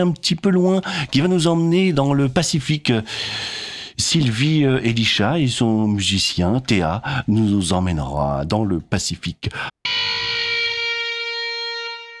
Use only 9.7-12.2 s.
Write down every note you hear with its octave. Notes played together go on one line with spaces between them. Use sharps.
A#4 B5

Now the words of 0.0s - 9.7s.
un petit peu loin, qui va nous emmener dans le Pacifique. Sylvie euh, Elisha et son musicien Théa nous emmènera dans le Pacifique.